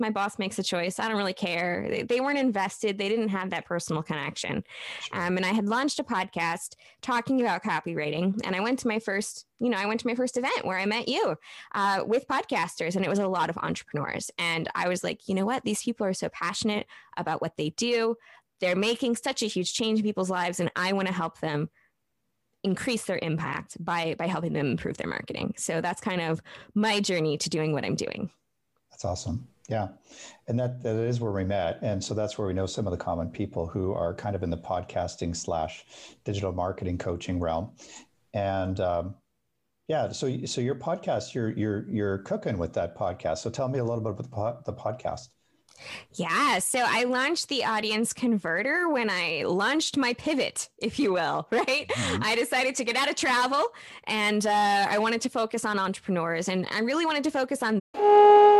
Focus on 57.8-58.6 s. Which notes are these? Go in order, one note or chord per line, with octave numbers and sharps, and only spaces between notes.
G#4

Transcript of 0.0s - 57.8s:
My boss makes a choice. I don't really care. They, they weren't invested. They didn't have that personal connection. Um, and I had launched a podcast talking about copywriting. And I went to my first, you know, I went to my first event where I met you uh, with podcasters, and it was a lot of entrepreneurs. And I was like, you know what? These people are so passionate about what they do. They're making such a huge change in people's lives, and I want to help them increase their impact by by helping them improve their marketing. So that's kind of my journey to doing what I'm doing. That's awesome. Yeah. And that, that is where we met. And so that's where we know some of the common people who are kind of in the podcasting slash digital marketing coaching realm. And um, yeah, so so your podcast, you're you're you're cooking with that podcast. So tell me a little bit about the, the podcast. Yeah. So I launched the audience converter when I launched my pivot, if you will, right? Mm-hmm. I decided to get out of travel and uh, I wanted to focus on entrepreneurs and I really wanted to focus on